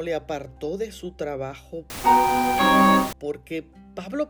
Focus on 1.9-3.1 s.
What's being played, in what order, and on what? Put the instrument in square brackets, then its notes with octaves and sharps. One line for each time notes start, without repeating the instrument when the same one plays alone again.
[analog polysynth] B3 [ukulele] F#4 A#5 [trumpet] G5
[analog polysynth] G3 C4 D#4 [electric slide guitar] C#5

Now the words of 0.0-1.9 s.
le apartó de su trabajo